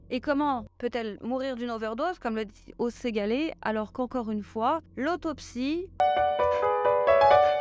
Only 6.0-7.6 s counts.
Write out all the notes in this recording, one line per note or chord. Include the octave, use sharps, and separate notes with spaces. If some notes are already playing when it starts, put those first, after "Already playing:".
Already playing: D5 F#5
D5 F#5
B4 D5
G#4 B4
B4 D5
C#5 E5
G#5
D5 F#5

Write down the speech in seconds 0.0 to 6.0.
Et comment peut-elle mourir d'une overdose, comme le dit Osségalé, alors qu'encore une fois, l'autopsie